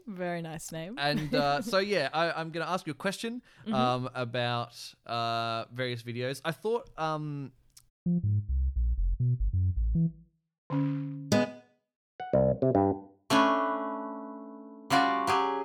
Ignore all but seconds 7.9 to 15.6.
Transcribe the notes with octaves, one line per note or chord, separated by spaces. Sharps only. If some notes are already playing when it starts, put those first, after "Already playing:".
F3
G#2
C2
A#1
F1
B2
G1
F#2
A1
E3
D3 C#4
G#3 B3
F#5
C2
C3
G2
A3 C#4 D4 B4
G3 C#4 F4 F#4 D5
F#3 G4 G#4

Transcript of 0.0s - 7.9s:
Very nice name. And uh, so, yeah, I, I'm going to ask you a question Mm-hmm. um, about uh, various videos. I thought um,